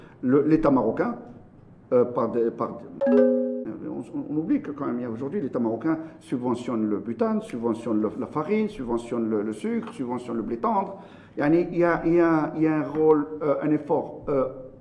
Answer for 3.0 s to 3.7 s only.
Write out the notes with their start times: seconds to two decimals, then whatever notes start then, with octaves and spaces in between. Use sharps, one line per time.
3.01 C#5
3.06 B3
3.12 G#4
3.17 C5